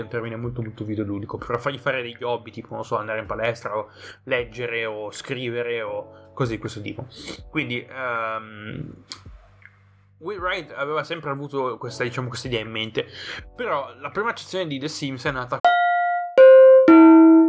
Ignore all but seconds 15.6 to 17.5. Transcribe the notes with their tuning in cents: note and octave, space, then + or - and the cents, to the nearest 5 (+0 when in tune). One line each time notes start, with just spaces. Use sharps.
F5 +10
C5 +5
E4 -30